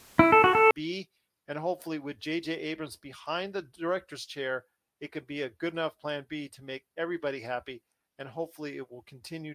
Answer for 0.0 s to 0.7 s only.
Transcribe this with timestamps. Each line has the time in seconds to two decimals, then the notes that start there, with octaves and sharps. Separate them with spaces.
0.19 E4
0.32 A4
0.44 F#4
0.55 A4